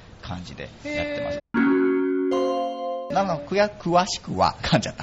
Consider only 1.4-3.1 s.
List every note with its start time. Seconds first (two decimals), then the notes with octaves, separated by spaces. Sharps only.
1.54 A#3 C#4 F#4
2.31 C5 F5 C6